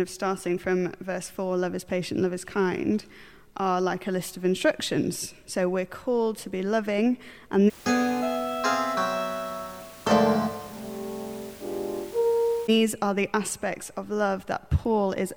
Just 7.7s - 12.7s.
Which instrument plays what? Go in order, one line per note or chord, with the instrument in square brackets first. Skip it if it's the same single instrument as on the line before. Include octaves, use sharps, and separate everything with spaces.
[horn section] D3 [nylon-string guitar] B3 [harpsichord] G#4 G#5
[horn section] E5
[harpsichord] C4 G#4 F5
F#3 G5
[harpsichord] D2 G#2 F3 [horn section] A#3 [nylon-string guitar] A4 D5
[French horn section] C3 G3 A3
B2 G#3 D4 F4 G4
A#4